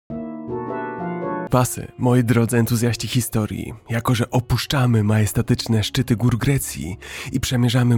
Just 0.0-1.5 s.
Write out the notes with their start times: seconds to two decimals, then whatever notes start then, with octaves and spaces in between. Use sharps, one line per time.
0.10 D#3 A#3 E4 E5
0.48 B2 F#4 A4 A#4
0.67 D4 G4 A4 B4 E5
0.98 F3 F4 F5 F#5
1.21 E3 G#3 D4 A4 B4 C#5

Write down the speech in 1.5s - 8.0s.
pasy, moi drodzy entuzjaści historii, jako że opuszczamy majestatyczne szczyty gór Grecji i przemierzamy